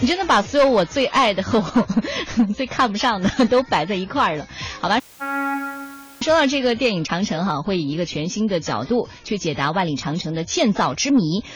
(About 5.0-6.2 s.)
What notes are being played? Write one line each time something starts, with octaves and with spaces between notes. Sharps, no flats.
C#4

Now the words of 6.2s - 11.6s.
说到这个电影《长城》哈，会以一个全新的角度去解答万里长城的建造之谜。